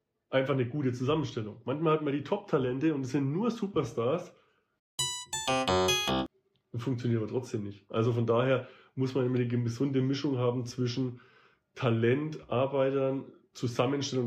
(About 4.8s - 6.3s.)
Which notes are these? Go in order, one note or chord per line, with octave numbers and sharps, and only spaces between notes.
B5
A5
C3
F#2
G#4
C2